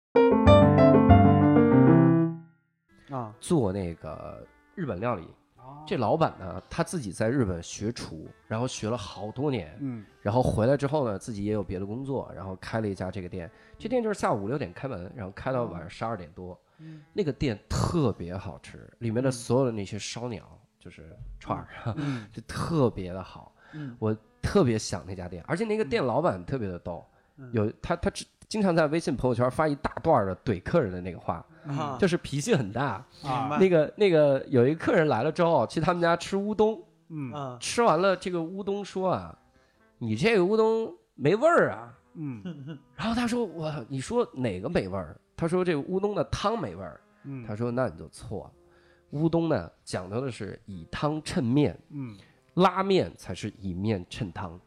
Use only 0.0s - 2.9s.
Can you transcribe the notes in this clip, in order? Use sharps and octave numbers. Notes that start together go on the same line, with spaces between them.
C4 A#4
A3
G2 D5
D3
C4 E5
A3
G2 F5
D3
D4
A#3
C3
E3